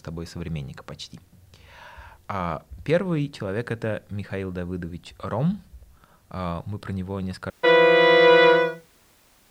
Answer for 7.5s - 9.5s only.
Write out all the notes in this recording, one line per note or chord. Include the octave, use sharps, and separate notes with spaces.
E3 F3 B4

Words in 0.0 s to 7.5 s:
тобой современника почти. А первый человек это Михаил Давыдович Ром. А, мы про него несколько